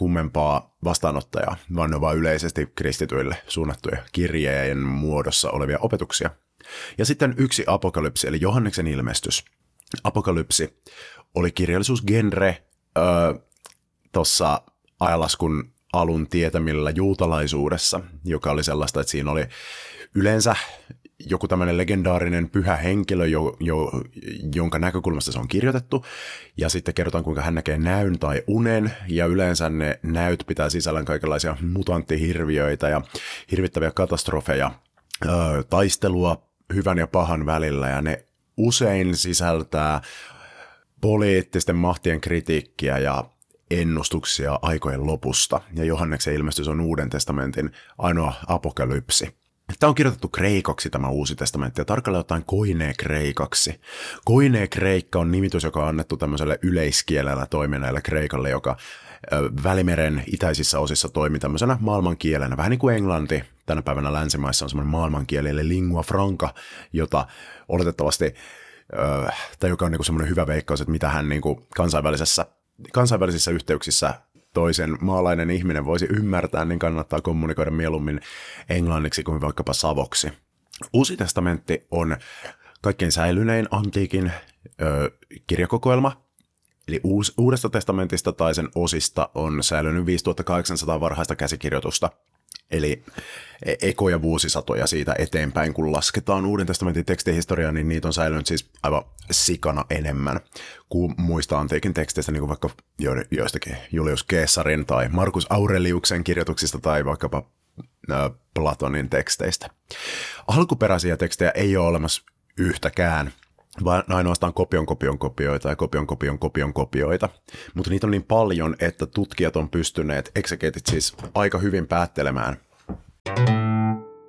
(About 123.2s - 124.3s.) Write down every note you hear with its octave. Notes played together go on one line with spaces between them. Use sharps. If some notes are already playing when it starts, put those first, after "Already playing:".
G2
B2
A2